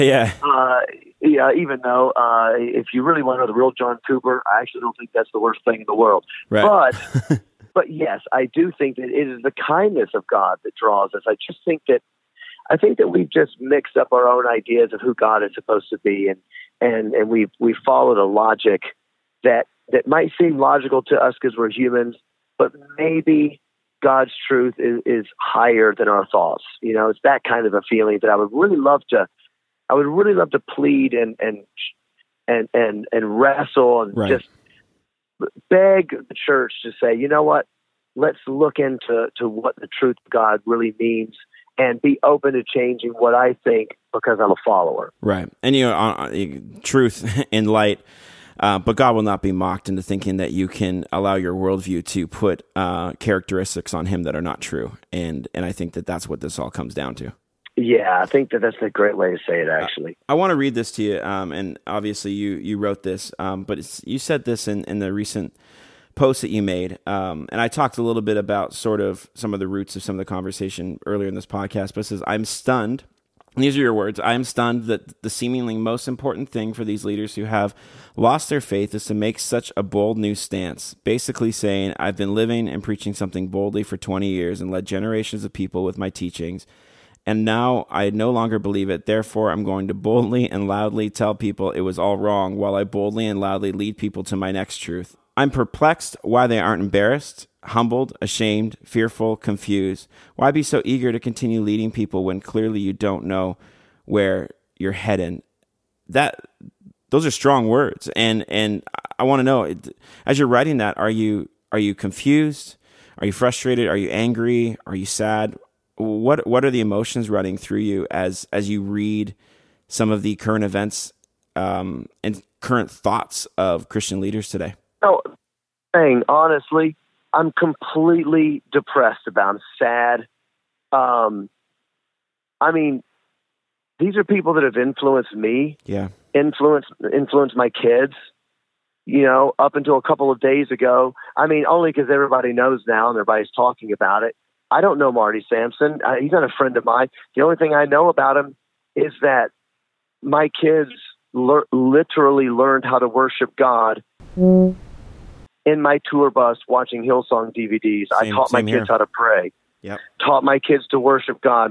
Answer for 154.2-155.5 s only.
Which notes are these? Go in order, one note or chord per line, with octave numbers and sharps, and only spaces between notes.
F#3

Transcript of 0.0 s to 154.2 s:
Yeah, yeah, Uh, yeah, even though uh, if you really want to know the real John Cooper, I actually don't think that's the worst thing in the world. right. But but yes, I do think that it is the kindness of God that draws us. I just think that I think that we've just mixed up our own ideas of who God is supposed to be, and and and we we followed a logic that that might seem logical to us because we're humans, but maybe God's truth is, is higher than our thoughts. You know, it's that kind of a feeling that I would really love to. I would really love to plead and and and and and wrestle and Right. just beg the church to say, you know what, let's look into to what the truth of God really means and be open to changing what I think because I'm a follower. Right. And you know, uh, uh, truth in light. Uh, but God will not be mocked into thinking that you can allow your worldview to put uh, characteristics on Him that are not true. And and I think that that's what this all comes down to. Yeah, I think that that's a great way to say it. Actually, I want to read this to you, um, and obviously you you wrote this, um, but it's, you said this in, in the recent post that you made, um, and I talked a little bit about sort of some of the roots of some of the conversation earlier in this podcast. But it says, "I'm stunned." These are your words. I am stunned that the seemingly most important thing for these leaders who have lost their faith is to make such a bold new stance, basically saying, I've been living and preaching something boldly for 20 years and led generations of people with my teachings and now I no longer believe it. Therefore, I'm going to boldly and loudly tell people it was all wrong while I boldly and loudly lead people to my next truth. I'm perplexed why they aren't embarrassed, humbled, ashamed, fearful, confused. Why be so eager to continue leading people when clearly you don't know where you're heading? That those are strong words, and and I want to know as you're writing that, are you are you confused? Are you frustrated? Are you angry? Are you sad? What what are the emotions running through you as as you read some of the current events um, and current thoughts of Christian leaders today? No, thing honestly, I'm completely depressed about. I'm sad. Um, I mean, these are people that have influenced me. Yeah, influenced influenced my kids. You know, up until a couple of days ago. I mean, only because everybody knows now and everybody's talking about it. I don't know Marty Sampson. Uh, he's not a friend of mine. The only thing I know about him is that my kids lear- literally learned how to worship God